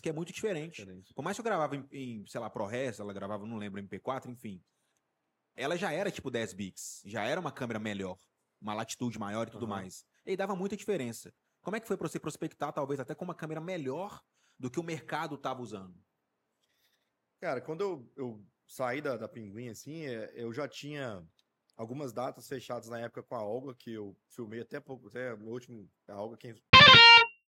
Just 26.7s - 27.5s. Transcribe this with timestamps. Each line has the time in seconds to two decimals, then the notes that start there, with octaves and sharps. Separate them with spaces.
26.74 C5
26.81 D5
26.88 C5
26.95 A#4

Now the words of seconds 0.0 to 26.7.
que é muito diferente. Diferente. Por mais que eu gravava em, em, sei lá, ProRes, ela gravava, não lembro, MP4, enfim. Ela já era tipo 10 bits, já era uma câmera melhor, uma latitude maior e tudo Aham. mais. E dava muita diferença. Como é que foi pra você prospectar, talvez até com uma câmera melhor do que o mercado tava usando? Cara, quando eu, eu saí da, da Pinguim, assim, é, eu já tinha algumas datas fechadas na época com a Olga, que eu filmei até pouco, até meu último, a Olga, quem,